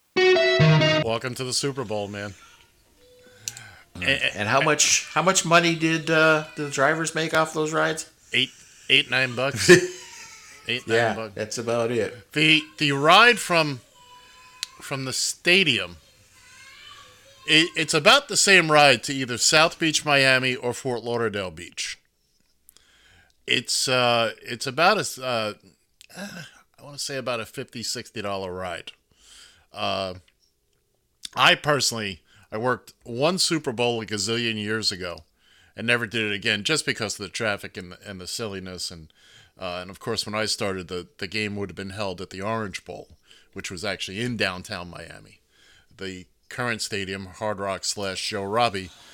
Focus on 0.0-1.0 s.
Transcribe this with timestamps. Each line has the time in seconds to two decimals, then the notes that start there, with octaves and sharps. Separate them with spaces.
0.17 F#4
0.36 E5
0.60 D#3
0.81 D#4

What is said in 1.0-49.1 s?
welcome to the super bowl man. And how much how much money did uh, the drivers make off those rides? eight eight nine bucks. Eight nine Yeah, bucks. that's about it. the the ride from from the stadium it, it's about the same ride to either south beach miami or fort lauderdale beach it's uh it's about a uh, i want to say about a 50 60 dollar ride. Uh i personally i worked one super bowl a gazillion years ago and never did it again just because of the traffic and the, and the silliness and uh, and of course when I started the the game would have been held at the Orange Bowl which was actually in downtown Miami. The current stadium Hard Rock slash Joe Robbie